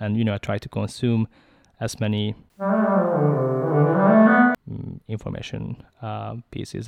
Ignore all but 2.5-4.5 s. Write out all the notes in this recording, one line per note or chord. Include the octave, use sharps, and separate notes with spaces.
G3
A3
G3
F3
D3
C3
E3
D3
E3
G3
A3
B3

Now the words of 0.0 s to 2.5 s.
and you know I try to consume as many